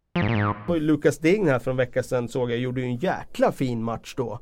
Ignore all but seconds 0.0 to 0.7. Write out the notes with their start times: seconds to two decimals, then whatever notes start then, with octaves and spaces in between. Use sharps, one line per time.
0.16 F3
0.22 G#2
0.28 A#2
0.35 G#2